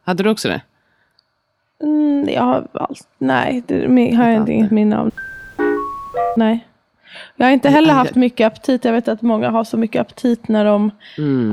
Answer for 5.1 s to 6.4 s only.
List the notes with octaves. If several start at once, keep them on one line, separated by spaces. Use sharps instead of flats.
G6
D4 F4 G#4 F#6 A#6
C#6
B4 D5 F5 D6